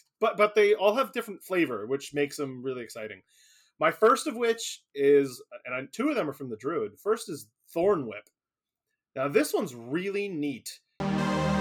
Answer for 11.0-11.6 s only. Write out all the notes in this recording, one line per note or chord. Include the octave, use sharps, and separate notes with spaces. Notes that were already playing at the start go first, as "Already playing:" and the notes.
Already playing: D#2 D#3 G3
C5